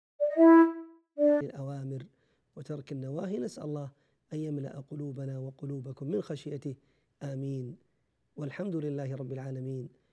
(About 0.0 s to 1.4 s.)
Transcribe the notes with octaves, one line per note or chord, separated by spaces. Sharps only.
D5
D#5
E4 E5
D4 D5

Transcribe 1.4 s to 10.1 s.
الأوامر وترك النواهي. نسأل الله أن يملأ قلوبنا وقلوبكم من خشيته. آمين. والحمد لله رب العالمين.